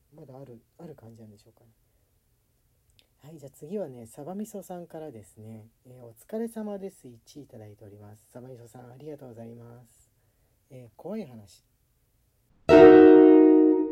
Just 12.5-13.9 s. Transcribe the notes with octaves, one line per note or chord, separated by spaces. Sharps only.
D#4 F#4 A#4 E5